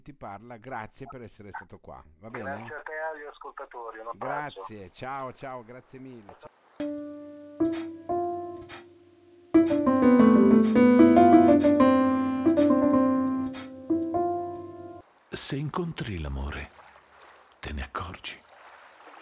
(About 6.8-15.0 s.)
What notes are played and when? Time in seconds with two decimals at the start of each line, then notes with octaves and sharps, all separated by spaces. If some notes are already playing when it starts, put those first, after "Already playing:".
Already playing: D4
7.60 E4
8.09 F4
9.54 E4
9.70 D4
9.86 C4
10.02 B3
10.19 A3
10.35 G3
10.51 A3
10.75 B3
10.99 E4
11.16 F4
11.33 E4
11.48 D4
11.64 D4
11.80 C4
12.46 E4
12.57 D4
12.70 C4
12.82 D4
12.93 C4
13.90 E4
14.14 F4